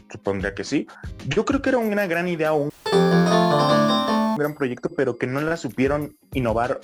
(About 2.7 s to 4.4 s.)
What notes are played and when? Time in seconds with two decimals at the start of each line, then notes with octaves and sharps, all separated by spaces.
2.86 A4
2.93 F2 G4
3.11 F2
3.26 D#4
3.31 A3 F4
3.51 D3
3.59 C4
3.69 A2 D4
3.89 C4
4.08 A3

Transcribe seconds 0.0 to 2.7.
supondría que sí. Yo creo que era una gran idea o un